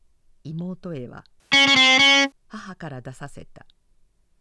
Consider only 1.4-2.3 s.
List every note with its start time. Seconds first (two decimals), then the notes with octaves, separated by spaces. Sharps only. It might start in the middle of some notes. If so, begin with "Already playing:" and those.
1.53 C#4
1.67 C#4
1.76 C4
1.99 C#4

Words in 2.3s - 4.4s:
母から出させた。